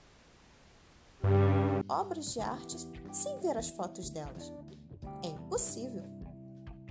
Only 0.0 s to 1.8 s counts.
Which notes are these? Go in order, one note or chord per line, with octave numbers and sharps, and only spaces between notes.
G2 C#3 G3